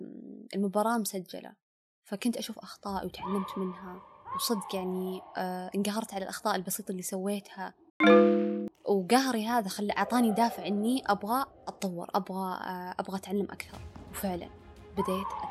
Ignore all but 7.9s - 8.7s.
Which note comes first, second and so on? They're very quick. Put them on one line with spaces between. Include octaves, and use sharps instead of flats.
D#4 G#3 B4 F4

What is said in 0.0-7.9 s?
المباراة مسجلة فكنت أشوف أخطاء وتعلمت منها وصدق يعني آه انقهرت على الأخطاء البسيطة اللي سويتها.